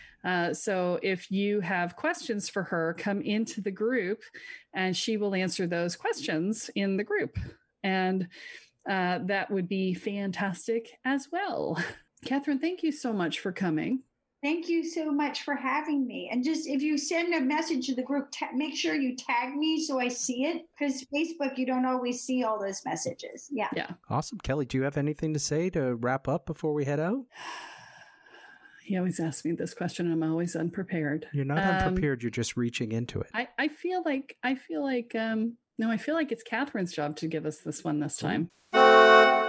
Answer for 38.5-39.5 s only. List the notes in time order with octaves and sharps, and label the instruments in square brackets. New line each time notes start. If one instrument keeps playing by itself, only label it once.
[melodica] A3 C4 F#4 F#5